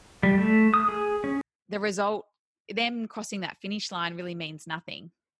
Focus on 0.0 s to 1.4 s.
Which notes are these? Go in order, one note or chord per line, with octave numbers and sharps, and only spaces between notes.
G3
A3
D#6
G#4
C#4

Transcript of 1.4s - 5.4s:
the result them crossing that finish line really means nothing.